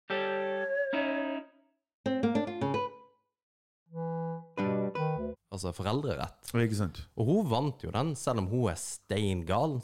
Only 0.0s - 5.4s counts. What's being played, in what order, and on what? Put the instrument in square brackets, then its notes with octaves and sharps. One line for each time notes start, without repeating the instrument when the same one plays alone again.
[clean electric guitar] G3 G4 A4 [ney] C#5
[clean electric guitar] C#4 D#4 E4
[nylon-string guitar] C4
A#3
D4
F4
C#3
B4
[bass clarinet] E3
[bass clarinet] B2 [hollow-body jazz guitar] G3 D4 B4
[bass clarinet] D#3 [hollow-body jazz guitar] B4
[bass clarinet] D2